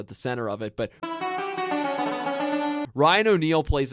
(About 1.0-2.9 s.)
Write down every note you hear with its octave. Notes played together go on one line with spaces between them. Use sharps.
E4
F#4
G4
F#4
D4
C#4
B3
A3
B3
C#4
D4
D4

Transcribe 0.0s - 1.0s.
at the center of it. But